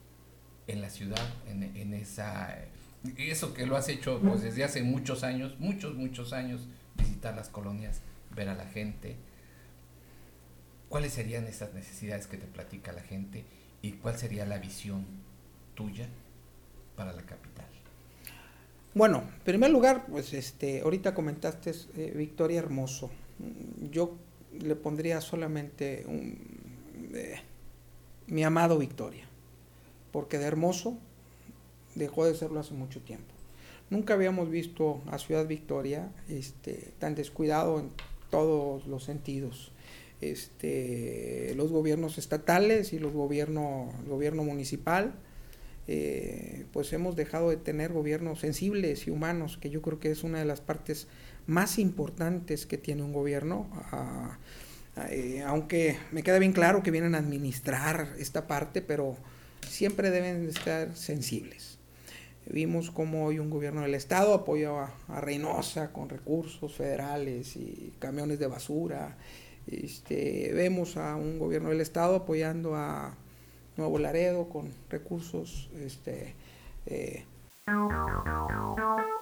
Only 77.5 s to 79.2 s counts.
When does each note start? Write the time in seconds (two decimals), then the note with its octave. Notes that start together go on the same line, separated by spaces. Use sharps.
77.67 G#3
77.90 D#2
78.07 F#1
78.26 D#2
78.49 G#1
78.77 A3
78.98 A4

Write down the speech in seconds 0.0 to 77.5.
en la ciudad, en, en esa... Eso que lo has hecho pues, desde hace muchos años, muchos, muchos años, visitar las colonias, ver a la gente. ¿Cuáles serían esas necesidades que te platica la gente y cuál sería la visión tuya para la capital? Bueno, en primer lugar, pues este, ahorita comentaste eh, Victoria Hermoso. Yo le pondría solamente un, eh, mi amado Victoria, porque de Hermoso dejó de serlo hace mucho tiempo. Nunca habíamos visto a Ciudad Victoria este, tan descuidado en todos los sentidos. Este, los gobiernos estatales y los gobierno, el gobierno municipal eh, pues hemos dejado de tener gobiernos sensibles y humanos, que yo creo que es una de las partes más importantes que tiene un gobierno. Ah, eh, aunque me queda bien claro que vienen a administrar esta parte, pero siempre deben estar sensibles. Vimos cómo hoy un gobierno del estado apoyaba a Reynosa con recursos federales y camiones de basura. Este, vemos a un gobierno del estado apoyando a Nuevo Laredo con recursos este, eh,